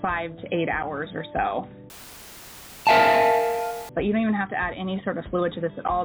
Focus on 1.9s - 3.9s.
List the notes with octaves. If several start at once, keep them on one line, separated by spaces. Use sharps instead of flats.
A#4 E5 F5 G#5 A5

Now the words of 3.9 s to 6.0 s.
But you don't even have to add any sort of fluid to this at all